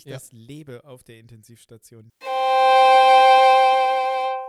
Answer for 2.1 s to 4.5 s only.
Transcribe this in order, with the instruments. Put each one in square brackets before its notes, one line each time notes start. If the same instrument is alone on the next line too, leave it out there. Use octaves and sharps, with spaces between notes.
[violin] C5 G5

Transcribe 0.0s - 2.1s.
ja. das lebe auf der Intensivstation.